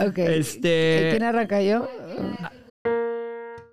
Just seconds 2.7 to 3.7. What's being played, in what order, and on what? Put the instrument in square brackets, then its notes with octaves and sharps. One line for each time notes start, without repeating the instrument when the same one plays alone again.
[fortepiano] A#3